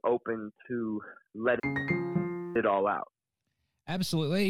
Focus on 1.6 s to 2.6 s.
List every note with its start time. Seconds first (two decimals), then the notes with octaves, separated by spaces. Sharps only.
1.63 C#3 C7
1.76 A#6
1.88 F3 C7
2.15 F3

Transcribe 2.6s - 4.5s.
it all out. Absolutely.